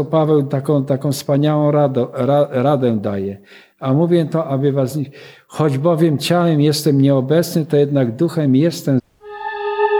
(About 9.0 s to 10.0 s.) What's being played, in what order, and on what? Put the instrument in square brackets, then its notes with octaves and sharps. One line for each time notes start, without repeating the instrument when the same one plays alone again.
[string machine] G#4 A5